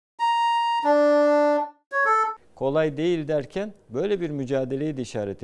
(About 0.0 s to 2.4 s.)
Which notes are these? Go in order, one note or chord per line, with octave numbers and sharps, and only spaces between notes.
A#5
D4
C#5
A4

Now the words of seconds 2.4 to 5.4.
kolay değil derken böyle bir mücadeleyi de işaret